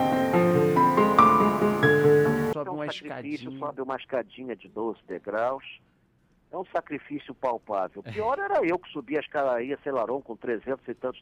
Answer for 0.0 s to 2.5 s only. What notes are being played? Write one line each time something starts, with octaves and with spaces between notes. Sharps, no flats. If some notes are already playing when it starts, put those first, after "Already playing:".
Already playing: D#2 D3 C4 D#5 G5
C4
F3
D3
C4 B5
G#3 C6
D2 D6
G#3
G#3
D3 G#6
D3
D#2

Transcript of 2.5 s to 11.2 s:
sobe um uma escadinha. Sobe uma escadinha de 12 degraus. É um sacrifício palpável. O pior era eu que subia a escadaria Celaron com 300 e tantos